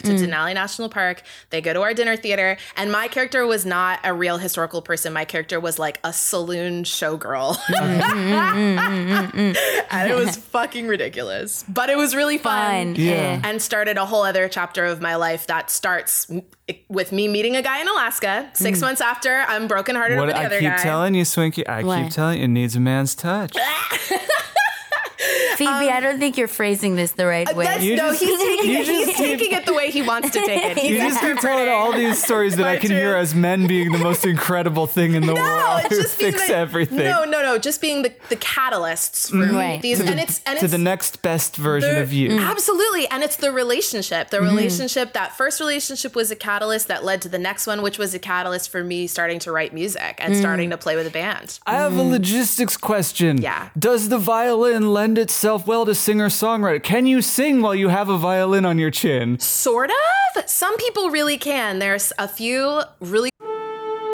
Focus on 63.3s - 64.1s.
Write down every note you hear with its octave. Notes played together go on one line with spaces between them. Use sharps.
A4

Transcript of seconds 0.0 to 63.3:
to Mm. Denali National Park. They go to our dinner theater, and my character was not a real historical person. My character was like a saloon showgirl. Mm, mm, mm, and it was fucking ridiculous, but it was really fun. Fun. Yeah. And started a whole other chapter of my life that starts with me meeting a guy in Alaska. Six months after, I'm brokenhearted Mm. What over the I other keep guy. telling you, Swinky, I What? keep telling you, it needs a man's touch. Phoebe, um, I don't think you're phrasing this the right uh, way. You no, just- he's taking you it. He's just- taking it the way he wants to take it. You just keep telling all these stories that I My can hear as men being the most incredible thing in the No, world it's who just being fix the, everything No, no, no. Just being the, the catalysts for mm-hmm. Right. these, to, the, and it's and to it's the next best version the- of you. Mm-hmm. Absolutely. And it's the relationship. The mm-hmm. relationship, that first relationship was a catalyst that led to the next one, which was a catalyst for me starting to write music and starting mm. to play with a band. I have a mm. logistics question. Yeah. Does the violin lend itself well to singer songwriter? Can you sing while you have a violin on your chin? Sort of. Some people really can. There's a few really